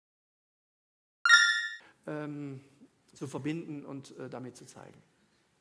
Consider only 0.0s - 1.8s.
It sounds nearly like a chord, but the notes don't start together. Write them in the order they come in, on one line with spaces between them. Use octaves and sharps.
F6 A#6 A6